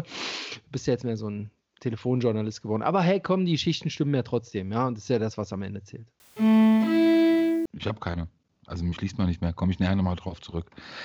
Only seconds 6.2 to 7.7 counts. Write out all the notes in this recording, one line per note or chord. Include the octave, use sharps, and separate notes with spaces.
A3
E4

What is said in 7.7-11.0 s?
Ich habe keine. Also mich liest man nicht mehr. Komme ich nachher nochmal drauf zurück.